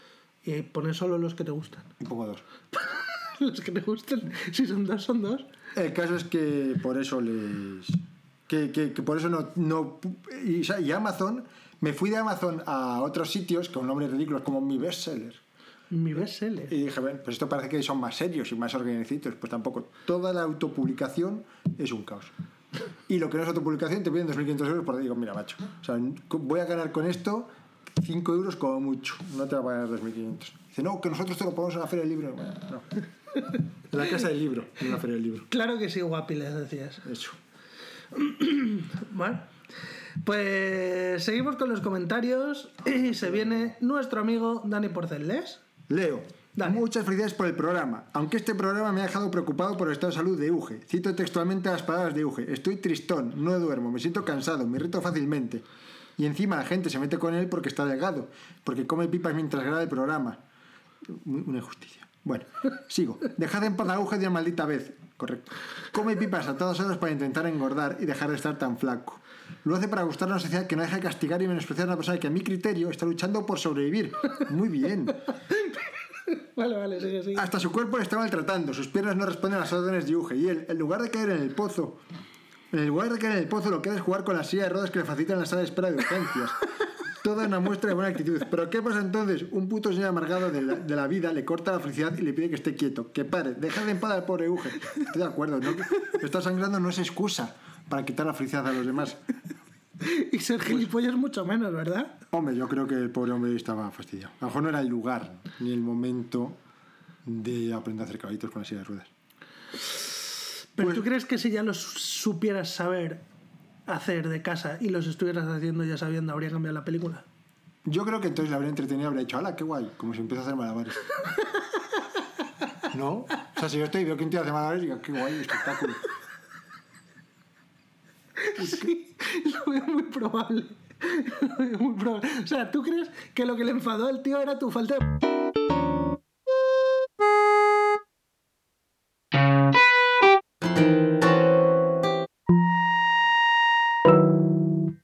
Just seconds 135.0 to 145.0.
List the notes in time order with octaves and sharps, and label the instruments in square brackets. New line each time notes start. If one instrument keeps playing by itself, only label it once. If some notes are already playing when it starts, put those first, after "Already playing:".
[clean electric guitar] D2
C4 D4 E4 F#4 A#4
D4 A4
D#2 F3 C#4 D4 C#5 A#5
[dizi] C5
[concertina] G#4
[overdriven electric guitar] C#3
B4
G4
[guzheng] F2 E4 C6
D#3 E3 G5
E3 C4 C#4 F#4 A5 A#5
G4
[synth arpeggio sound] F3 [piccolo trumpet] A#5
[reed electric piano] D#3 F#3 E4 [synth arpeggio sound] B4 E6